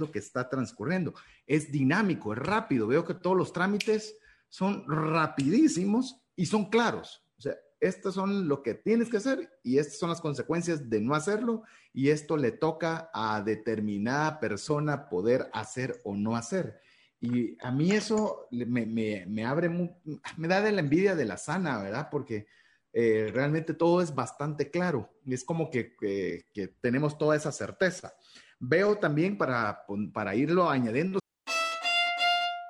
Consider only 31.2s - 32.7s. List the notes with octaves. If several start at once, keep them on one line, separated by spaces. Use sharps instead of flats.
E5
F5
F5